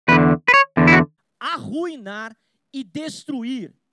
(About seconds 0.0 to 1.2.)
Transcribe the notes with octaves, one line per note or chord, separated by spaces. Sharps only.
E2 D3 B4
B4
C#5
E2 D3
E4
F#4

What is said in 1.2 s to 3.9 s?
arruinar e destruir.